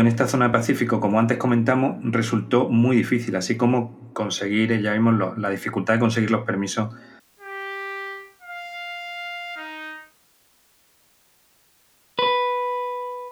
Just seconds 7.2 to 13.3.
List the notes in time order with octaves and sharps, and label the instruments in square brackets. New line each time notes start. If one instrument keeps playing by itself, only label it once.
[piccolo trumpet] G4
F5
D#4
[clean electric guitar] B4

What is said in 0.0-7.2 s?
en esta zona del Pacífico, como antes comentamos, resultó muy difícil, así como conseguir, ya vimos la dificultad de conseguir los permisos